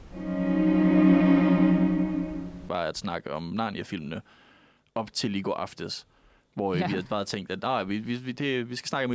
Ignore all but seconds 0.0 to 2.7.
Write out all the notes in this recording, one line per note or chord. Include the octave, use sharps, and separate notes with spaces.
F3 F#3 C#4 D#4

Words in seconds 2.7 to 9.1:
var at snakke om Narnia-filmene op til i går aftes. Hvor ja. Ja. vi havde bare tænkt, at nej, vi, vi, vi, det, vi skal snakke om et